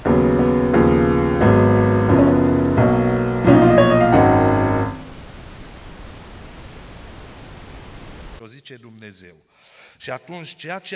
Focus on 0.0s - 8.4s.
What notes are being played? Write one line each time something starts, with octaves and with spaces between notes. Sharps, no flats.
D#2 C#3 F#3 B3
B3
D#2 C#3 F3
G#1 G#2 F#3 B3
F#1 F#2 F3 B3
C#4
B3
B1 B2 F#3 A#3
B1 A#2 F3 C#4
D#4
F4
D#5
C#5
D#5
F5
G#1 F#2 D#3 F#3 F#5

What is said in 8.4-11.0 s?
o zice Dumnezeu. Și atunci ceea ce